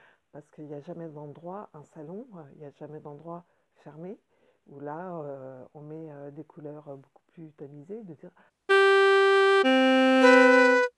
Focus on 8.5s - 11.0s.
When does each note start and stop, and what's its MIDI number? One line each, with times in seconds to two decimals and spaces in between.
8.70 9.61 67
9.64 10.75 60
10.21 10.85 71